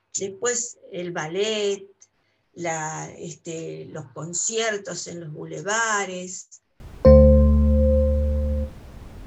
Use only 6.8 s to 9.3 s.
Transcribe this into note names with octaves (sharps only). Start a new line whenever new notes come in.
D2 A3 C5